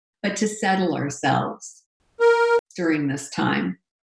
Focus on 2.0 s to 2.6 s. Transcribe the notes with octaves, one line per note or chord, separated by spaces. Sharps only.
A#4